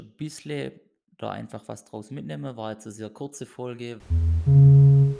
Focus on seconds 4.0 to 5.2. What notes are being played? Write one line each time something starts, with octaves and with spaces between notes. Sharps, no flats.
E2
C#3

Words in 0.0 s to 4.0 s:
'n bisschen da einfach was draus mitnehmen. War jetzt 'ne sehr kurze Folge,